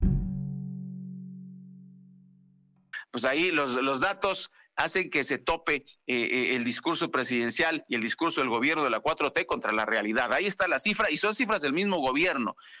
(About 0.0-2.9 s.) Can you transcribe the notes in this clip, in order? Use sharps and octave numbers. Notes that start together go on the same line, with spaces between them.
C#3 F#3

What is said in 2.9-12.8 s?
pues ahí los, los datos hacen que se tope eh, eh, el discurso presidencial y el discurso del gobierno de la 4T contra la realidad. Ahí está la cifra y son cifras del mismo gobierno.